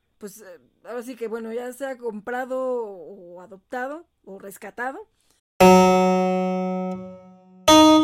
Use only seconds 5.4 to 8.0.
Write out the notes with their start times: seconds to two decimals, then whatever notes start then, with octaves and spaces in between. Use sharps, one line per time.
5.61 F#3
7.68 D#4